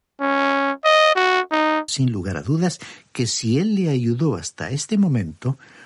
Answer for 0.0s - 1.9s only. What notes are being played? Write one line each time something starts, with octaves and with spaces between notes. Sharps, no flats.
C#4
D#5
F#4
D#4